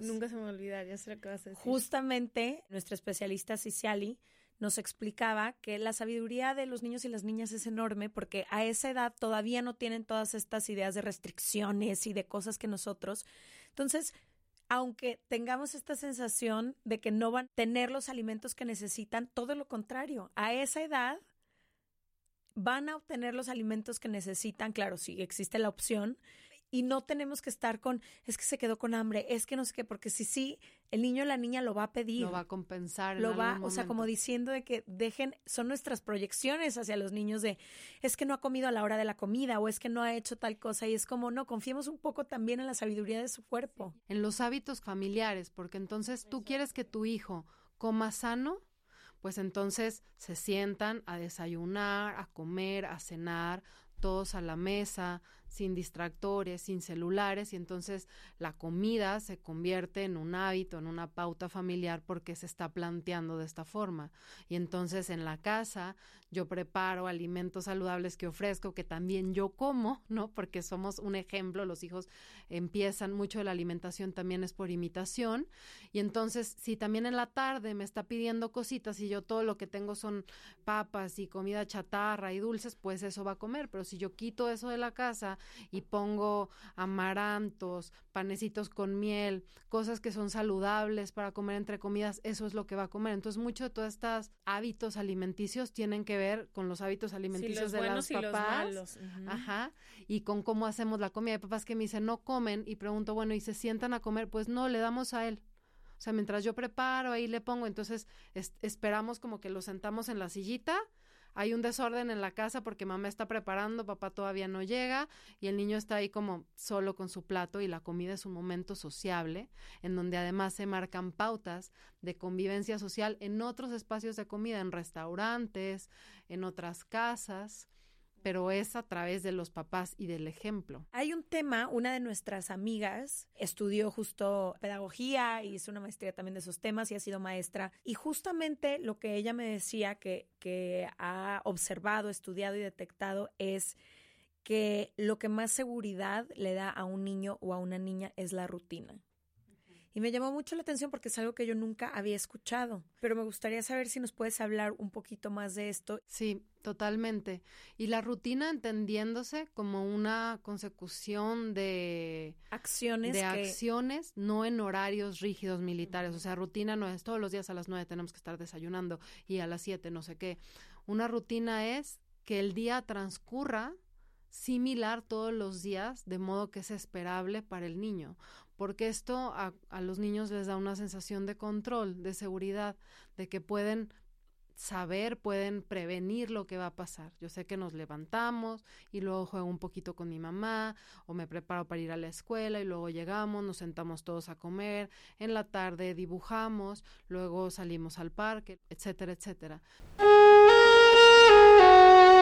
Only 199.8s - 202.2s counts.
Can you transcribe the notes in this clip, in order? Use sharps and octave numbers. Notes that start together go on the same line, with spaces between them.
G#4
A#4
A#4
G#4
F#4